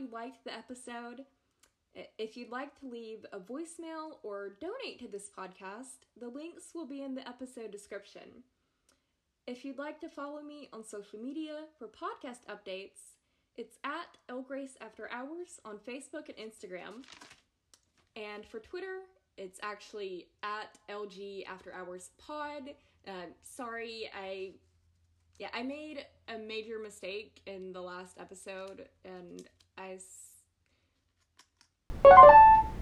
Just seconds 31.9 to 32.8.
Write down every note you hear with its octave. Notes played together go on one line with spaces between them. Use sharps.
C#5
F#5
C6
D5
A5